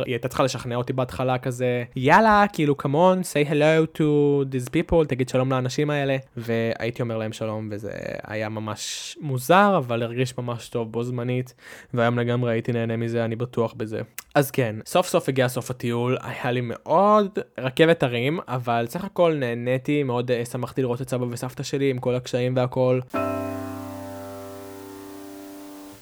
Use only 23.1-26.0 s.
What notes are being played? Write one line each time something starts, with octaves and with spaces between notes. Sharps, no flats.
G2 C4 E5 E6 D#7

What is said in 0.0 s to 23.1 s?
היא הייתה צריכה לשכנע אותי בהתחלה כזה יאללה כאילו come on, say hello to these people תגיד שלום לאנשים האלה. והייתי אומר להם שלום וזה היה ממש מוזר אבל הרגיש ממש טוב בו זמנית והיום לגמרי הייתי נהנה מזה אני בטוח בזה. אז כן סוף סוף הגיע סוף הטיול היה לי מאוד רכבת הרים אבל סך הכל נהניתי מאוד אה, שמחתי לראות את סבא וסבתא שלי עם כל הקשיים והכל.